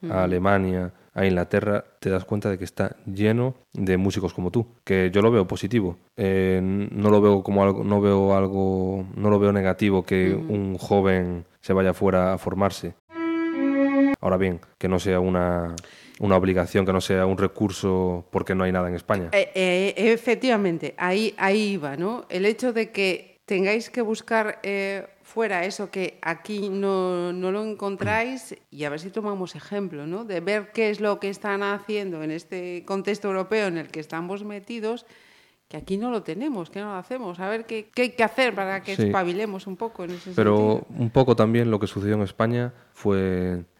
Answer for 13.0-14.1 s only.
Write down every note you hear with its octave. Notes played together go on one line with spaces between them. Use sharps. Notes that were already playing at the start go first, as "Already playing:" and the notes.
E4
C#4